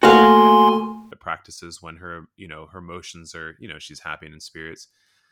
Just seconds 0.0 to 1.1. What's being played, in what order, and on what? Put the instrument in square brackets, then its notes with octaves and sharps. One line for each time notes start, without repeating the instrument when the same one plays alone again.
[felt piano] A3 A#3 [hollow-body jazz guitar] F#4 F5 [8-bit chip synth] G#5 C6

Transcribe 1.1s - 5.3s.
at practices when her you know her emotions are you know she's happy and in spirits